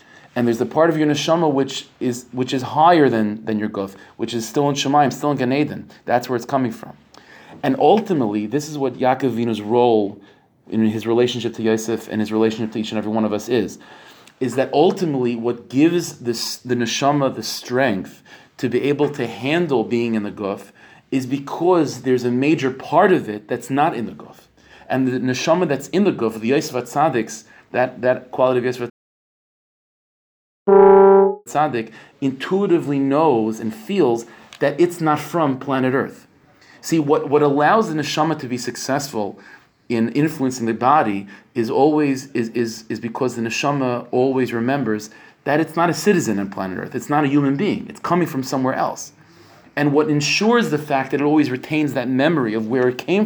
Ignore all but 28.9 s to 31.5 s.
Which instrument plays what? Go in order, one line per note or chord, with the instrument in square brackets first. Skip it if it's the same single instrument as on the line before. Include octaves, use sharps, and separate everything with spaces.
[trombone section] G3 G#4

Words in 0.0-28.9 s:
and there's the part of your neshama which is which is higher than, than your guf, which is still in Shemaim, still in Gan Eden. That's where it's coming from. And ultimately, this is what Yaakov Avinu's role in his relationship to Yosef and his relationship to each and every one of us is, is that ultimately what gives this, the neshama the strength to be able to handle being in the guf is because there's a major part of it that's not in the guf. And the neshama that's in the guf, the Yosef Tzaddiks, that, that quality of Yosef